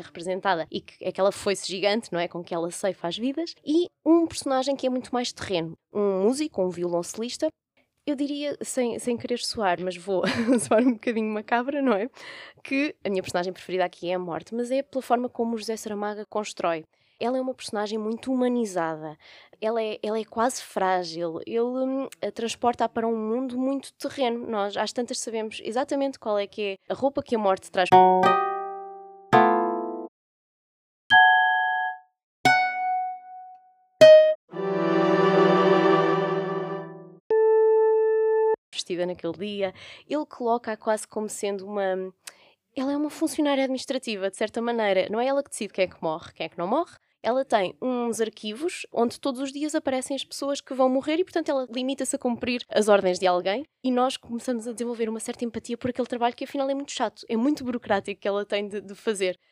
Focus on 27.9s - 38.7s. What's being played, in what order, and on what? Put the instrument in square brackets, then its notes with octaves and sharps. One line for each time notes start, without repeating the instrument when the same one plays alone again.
[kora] F#3
G4 D#5
A3 B3 E4 F4
[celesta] F#5 A5 G#6 G7
[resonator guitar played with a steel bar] F#5
D#5
[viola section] E3 F#3 G4 D5
[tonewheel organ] A4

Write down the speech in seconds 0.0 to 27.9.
é representada e que é aquela foice gigante, não é? Com que ela ceifa as vidas. E um personagem que é muito mais terreno, um músico, um violoncelista, eu diria, sem, sem querer soar, mas vou soar um bocadinho macabra, não é? Que a minha personagem preferida aqui é a morte, mas é pela forma como José Saramago constrói. ela é uma personagem muito humanizada. Ela é, ela é quase frágil. Ele hum, a transporta para um mundo muito terreno. Nós, às tantas, sabemos exatamente qual é que é a roupa que a morte traz